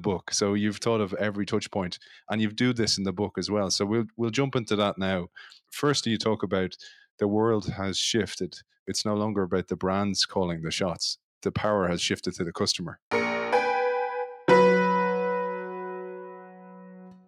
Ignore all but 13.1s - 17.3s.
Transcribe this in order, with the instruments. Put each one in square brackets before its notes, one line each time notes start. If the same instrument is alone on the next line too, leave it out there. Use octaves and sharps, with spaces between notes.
[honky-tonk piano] A#1 A#4 C#7
B4 G5 G#5
F#3 B4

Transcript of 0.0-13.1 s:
book so you've thought of every touch point and you've do this in the book as well so we'll we'll jump into that now first you talk about the world has shifted. It's no longer about the brands calling the shots. The power has shifted to the customer.